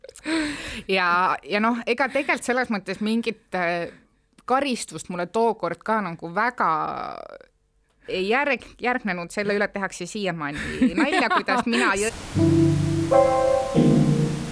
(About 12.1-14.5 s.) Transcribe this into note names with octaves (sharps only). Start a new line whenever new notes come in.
G2 D3 F3 E4
C5 C#5 E5 G5 C6
D3 D#3 F3 G#3 A#3 B3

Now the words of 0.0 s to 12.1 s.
Ja, ja noh, ega tegelikult selles mõttes mingit äh, karistust mulle tookord ka nagu väga järg, järgnenud, selle üle tehakse siiamaani nalja, kuidas mina jõin.